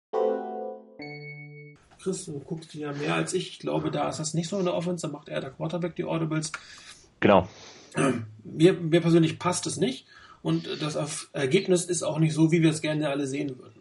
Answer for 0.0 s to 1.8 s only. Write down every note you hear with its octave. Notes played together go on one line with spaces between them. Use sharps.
A3 C4 F#4 G4 B4
D3 C#7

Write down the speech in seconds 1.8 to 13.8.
Chris, du guckst ja mehr als ich. Ich glaube, da ist das nicht so in der Offense, da macht er der Quarterback die Audibles. Genau. Mir, mir persönlich passt es nicht. Und das Ergebnis ist auch nicht so, wie wir es gerne alle sehen würden.